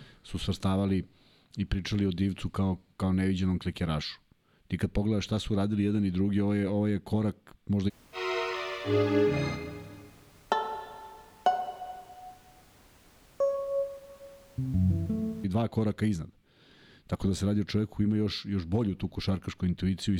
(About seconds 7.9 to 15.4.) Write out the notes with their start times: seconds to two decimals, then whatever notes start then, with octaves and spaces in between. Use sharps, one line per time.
8.11 F#4 A#4 E5 C6 D#6
8.47 D5
8.82 G#2 D4 G#4
9.25 E2 C#3 D#6 C7
10.52 A4
11.46 F#5
13.40 C#5
14.58 C3
14.74 F#2
14.90 E3
15.10 A3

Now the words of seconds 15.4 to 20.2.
i dva koraka iznad. Tako da se radi o čovjeku koji ima još, još bolju tu košarkašku intuiciju i